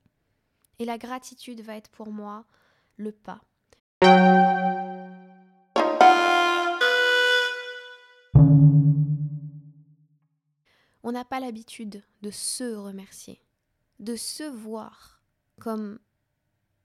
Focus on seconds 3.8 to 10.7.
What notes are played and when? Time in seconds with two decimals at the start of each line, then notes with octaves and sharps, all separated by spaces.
4.02 F#3 G5
5.76 D#4 F4 C#5
6.01 D#4 F4 F#5 B5
6.81 B4
8.35 D3 D#3 C#4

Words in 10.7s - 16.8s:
On n'a pas l'habitude de se remercier, de se voir comme